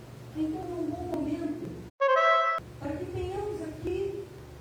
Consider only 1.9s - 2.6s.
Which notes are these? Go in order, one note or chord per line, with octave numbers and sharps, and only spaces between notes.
C#5
C5
E5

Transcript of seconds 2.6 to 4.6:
para que tenhamos aqui